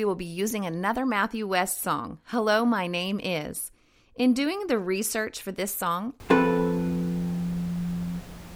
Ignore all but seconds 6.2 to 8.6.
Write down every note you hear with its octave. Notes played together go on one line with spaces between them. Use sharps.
F2 C4 A4 B4